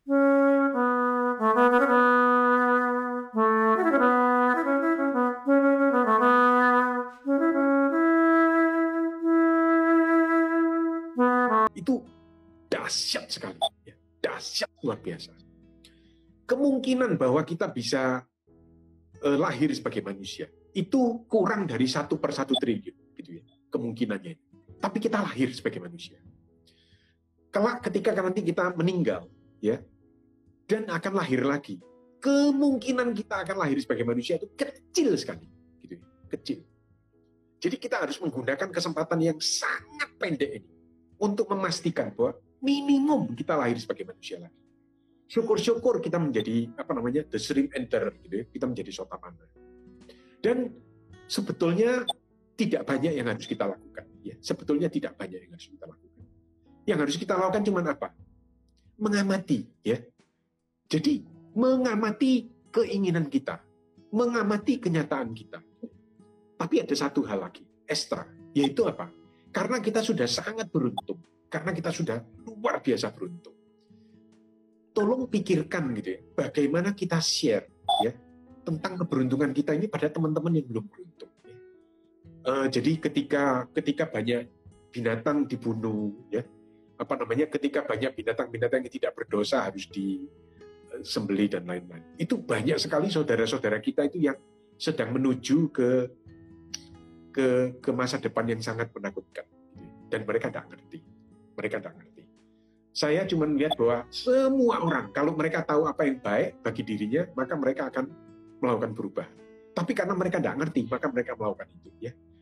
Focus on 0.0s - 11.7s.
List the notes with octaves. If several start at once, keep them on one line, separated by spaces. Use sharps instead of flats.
C#4
B3
A3
B3
B3
C#4
B3
A3
F#4
E4
C#4
B3
E4
C#4
E4
C#4
B3
C#4
C#4
C#4
B3
A3
B3
C#4
E4
C#4
E4
E4
B3
A3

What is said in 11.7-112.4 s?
Itu dahsyat sekali. Ya. Dahsyat luar biasa. Kemungkinan bahwa kita bisa uh, lahir sebagai manusia itu kurang dari satu per satu triliun gitu ya kemungkinannya. Tapi kita lahir sebagai manusia. Kelak ketika nanti kita meninggal ya dan akan lahir lagi, kemungkinan kita akan lahir sebagai manusia itu kecil sekali gitu ya, kecil. Jadi kita harus menggunakan kesempatan yang sangat pendek ini untuk memastikan bahwa minimum kita lahir sebagai manusia lagi. Syukur-syukur kita menjadi apa namanya the shrimp enter gitu ya, kita menjadi sotamana. Dan sebetulnya tidak banyak yang harus kita lakukan. Ya, sebetulnya tidak banyak yang harus kita lakukan. Yang harus kita lakukan cuma apa? Mengamati, ya. Jadi mengamati keinginan kita, mengamati kenyataan kita tapi ada satu hal lagi, ekstra, yaitu apa? Karena kita sudah sangat beruntung, karena kita sudah luar biasa beruntung. Tolong pikirkan gitu ya, bagaimana kita share ya tentang keberuntungan kita ini pada teman-teman yang belum beruntung. Uh, jadi ketika ketika banyak binatang dibunuh, ya apa namanya, ketika banyak binatang-binatang yang tidak berdosa harus disembeli dan lain-lain. Itu banyak sekali saudara-saudara kita itu yang sedang menuju ke ke ke masa depan yang sangat menakutkan. Dan mereka tidak ngerti. Mereka tidak ngerti. Saya cuma melihat bahwa semua orang kalau mereka tahu apa yang baik bagi dirinya maka mereka akan melakukan perubahan. Tapi karena mereka tidak ngerti maka mereka melakukan itu ya